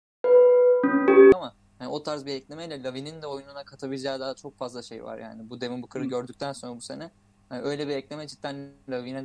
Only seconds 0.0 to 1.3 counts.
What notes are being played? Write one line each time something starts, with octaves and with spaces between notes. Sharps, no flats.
B4
C#4
G4